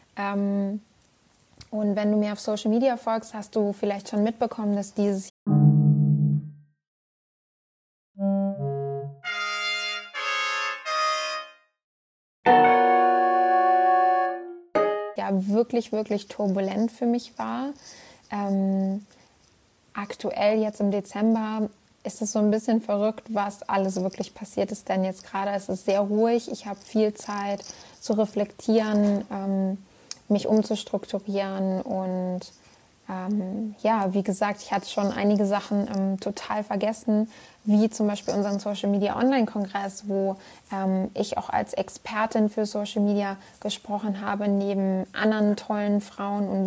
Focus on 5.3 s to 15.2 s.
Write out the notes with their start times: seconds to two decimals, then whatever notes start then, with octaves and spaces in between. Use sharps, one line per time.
5.47 D3 D#3 G#3
8.17 G3
8.56 C#3
9.24 G#3 F5
10.15 D4 G#4 A4 C5 C#5
10.85 C#4 F4 C5 D#5
12.46 D#3 F#3 B3 F#4 A4 A#4 A5
12.64 F4 C#5 D5 F#5 G#5
14.75 G#4 D#5